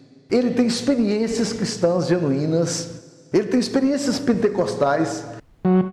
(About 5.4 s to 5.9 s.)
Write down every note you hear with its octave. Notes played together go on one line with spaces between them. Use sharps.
F#3